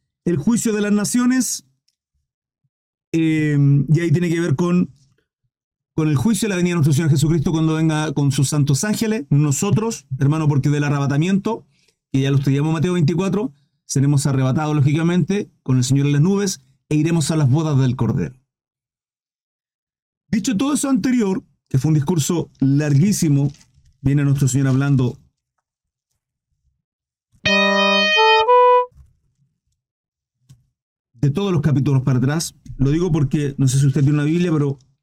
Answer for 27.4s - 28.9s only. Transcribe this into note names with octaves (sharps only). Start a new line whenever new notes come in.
G3 D#5
A4
B4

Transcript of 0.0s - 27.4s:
el juicio de las naciones. Eh, y ahí tiene que ver con con el juicio de la venida de nuestro Señor Jesucristo cuando venga con sus santos ángeles, nosotros, hermano, porque del arrebatamiento, que ya lo estudiamos Mateo 24, seremos arrebatados lógicamente con el Señor en las nubes e iremos a las bodas del Cordero. Dicho todo eso anterior, que fue un discurso larguísimo, viene nuestro Señor hablando